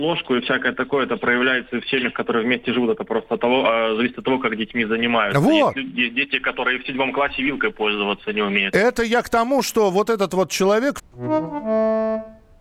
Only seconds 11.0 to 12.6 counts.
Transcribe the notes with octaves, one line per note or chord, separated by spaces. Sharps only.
B2
D#4
E3
D4
A3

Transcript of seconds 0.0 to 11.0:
ложку и всякое такое, это проявляется в семьях, которые вместе живут. Это просто того, зависит от того, как детьми занимаются. Вот. Есть дети, которые в седьмом классе вилкой пользоваться не умеют. Это я к тому, что вот этот вот человек,